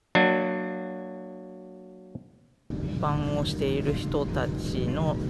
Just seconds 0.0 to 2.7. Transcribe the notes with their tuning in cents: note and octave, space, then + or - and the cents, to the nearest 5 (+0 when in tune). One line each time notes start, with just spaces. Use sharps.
F#3 +0 A#3 -10 D4 +30